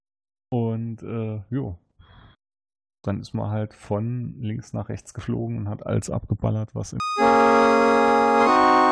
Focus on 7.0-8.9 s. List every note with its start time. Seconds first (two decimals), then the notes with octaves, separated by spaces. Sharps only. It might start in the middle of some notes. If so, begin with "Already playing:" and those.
Already playing: D#6
7.18 A#3 C#4 G#4
8.40 C6
8.46 C4 D#4 F#4 C#6